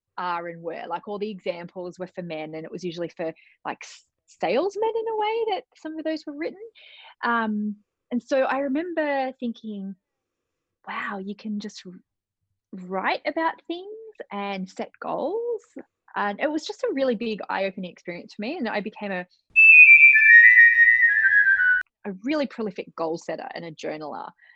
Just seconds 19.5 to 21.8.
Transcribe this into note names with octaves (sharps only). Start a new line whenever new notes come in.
E7
D#7
D7
D7
A6
A6
A#6
B6
A#6
A#6
B6
A#6
G#6
A6
G6
G#6
G6
F#6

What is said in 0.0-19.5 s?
are and were like all the examples were for men. And it was usually for like salesmen in a way that some of those were written. Um, and so i remember thinking wow you can just write about things and set goals and it was just a really big eye-opening experience for me and i became a